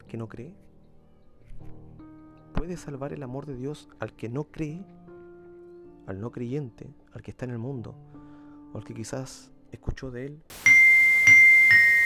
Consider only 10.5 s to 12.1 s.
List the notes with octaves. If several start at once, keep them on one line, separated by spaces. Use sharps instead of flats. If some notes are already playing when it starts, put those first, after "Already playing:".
C7
C7
A#6